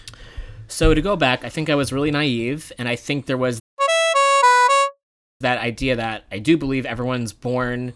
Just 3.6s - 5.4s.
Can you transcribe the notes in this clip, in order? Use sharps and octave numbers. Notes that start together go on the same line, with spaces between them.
C#5
E5
C#5
B4
C#5